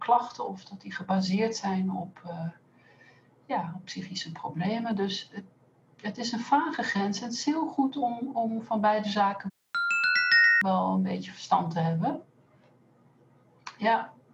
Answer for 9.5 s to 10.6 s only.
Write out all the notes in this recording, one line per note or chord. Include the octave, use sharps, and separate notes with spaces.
F6
E7
F#6
B6
A#6
B6